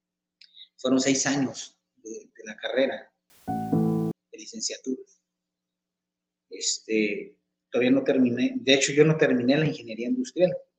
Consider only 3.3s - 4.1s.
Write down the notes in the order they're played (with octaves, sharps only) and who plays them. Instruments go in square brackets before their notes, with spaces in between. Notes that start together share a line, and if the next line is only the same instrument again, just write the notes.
[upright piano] A1 F#5
A2 E3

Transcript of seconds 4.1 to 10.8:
de licenciatura. Este, todavía no terminé, de hecho yo no terminé la ingeniería industrial,